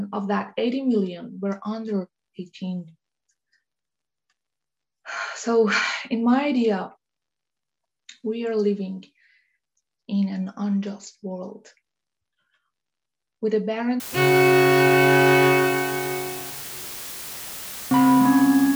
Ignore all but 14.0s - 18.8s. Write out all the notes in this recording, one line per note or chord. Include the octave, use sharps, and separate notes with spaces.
C#3 F#4
C#2 C4 B5
G#3 C#4